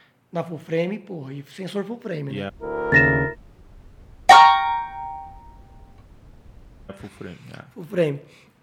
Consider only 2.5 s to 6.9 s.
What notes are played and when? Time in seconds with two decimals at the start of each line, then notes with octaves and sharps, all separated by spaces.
2.62 D2 E4 A#4
2.92 D#2 C#3 A6 A#6 E7
4.29 G5 A#5 C#6 F6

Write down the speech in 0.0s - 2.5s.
na full frame, porra, e sensor full frame, E né?